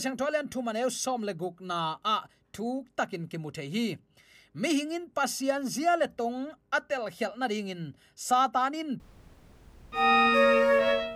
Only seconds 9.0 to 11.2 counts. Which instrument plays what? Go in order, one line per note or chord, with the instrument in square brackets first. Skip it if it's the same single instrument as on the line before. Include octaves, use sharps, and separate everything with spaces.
[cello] A#3 A#4 [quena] G5 [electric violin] D#6
[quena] C#5
[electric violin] E5